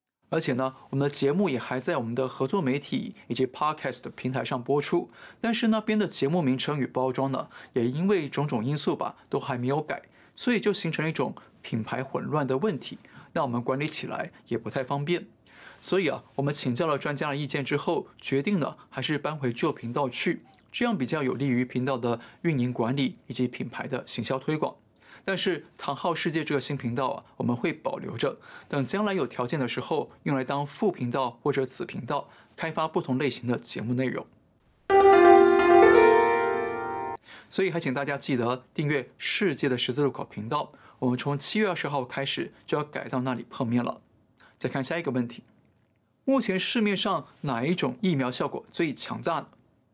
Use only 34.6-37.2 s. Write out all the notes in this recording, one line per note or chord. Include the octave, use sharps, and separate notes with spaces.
G4
G4
F4
G4
F4
G4
A4
A#4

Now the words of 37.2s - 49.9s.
所以还请大家记得订阅“世界的十字路口”频道。我们从七月二十号开始就要改到那里碰面了。再看下一个问题：目前市面上哪一种疫苗效果最强大呢？